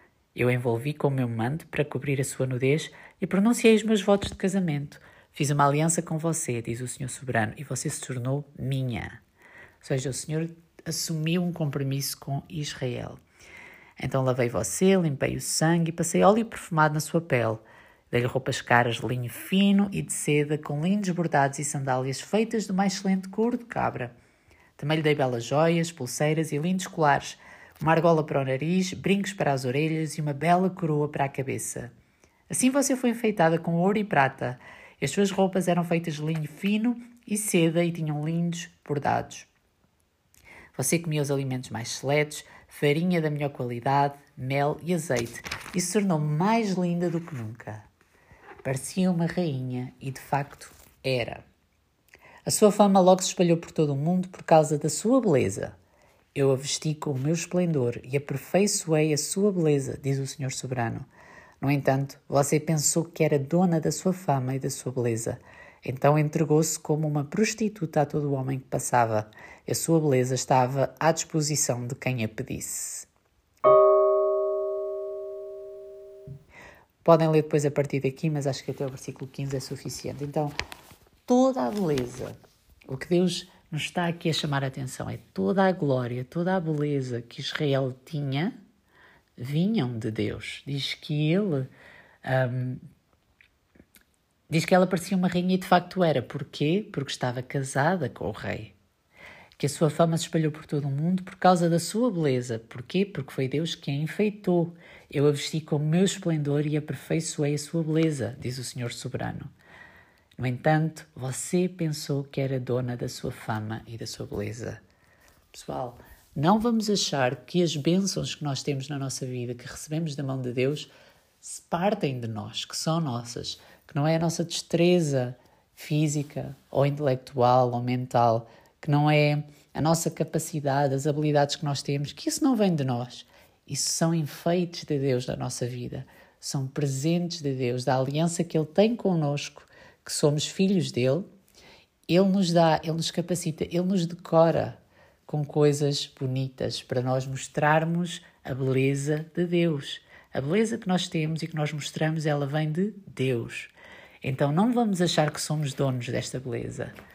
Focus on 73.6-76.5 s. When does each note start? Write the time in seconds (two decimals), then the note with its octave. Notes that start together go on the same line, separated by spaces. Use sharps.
73.64 G4 C#5 D#5 C#6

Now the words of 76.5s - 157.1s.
Podem ler depois a partir daqui, mas acho que até o versículo 15 é suficiente. Então, toda a beleza, o que Deus nos está aqui a chamar a atenção é toda a glória, toda a beleza que Israel tinha, vinham de Deus. Diz que ele. Um, diz que ela parecia uma rainha e de facto era. Porquê? Porque estava casada com o rei que a sua fama se espalhou por todo o mundo por causa da sua beleza. Porquê? Porque foi Deus quem a enfeitou. Eu a vesti com o meu esplendor e aperfeiçoei a sua beleza, diz o Senhor soberano. No entanto, você pensou que era dona da sua fama e da sua beleza. Pessoal, não vamos achar que as bênçãos que nós temos na nossa vida, que recebemos da mão de Deus, se partem de nós, que são nossas, que não é a nossa destreza física ou intelectual ou mental, que não é a nossa capacidade, as habilidades que nós temos, que isso não vem de nós. Isso são enfeites de Deus da nossa vida, são presentes de Deus, da aliança que Ele tem conosco, que somos filhos dele. Ele nos dá, Ele nos capacita, Ele nos decora com coisas bonitas para nós mostrarmos a beleza de Deus. A beleza que nós temos e que nós mostramos, ela vem de Deus. Então não vamos achar que somos donos desta beleza.